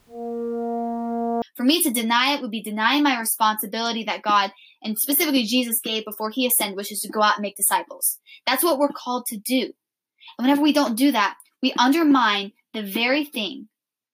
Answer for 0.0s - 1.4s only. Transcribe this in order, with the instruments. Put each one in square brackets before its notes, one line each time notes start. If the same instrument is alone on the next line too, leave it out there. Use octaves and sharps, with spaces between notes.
[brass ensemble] A#3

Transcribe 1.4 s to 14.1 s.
For me to deny it would be denying my responsibility that God and specifically Jesus gave before he ascended, which is to go out and make disciples. That's what we're called to do. And whenever we don't do that, we undermine the very thing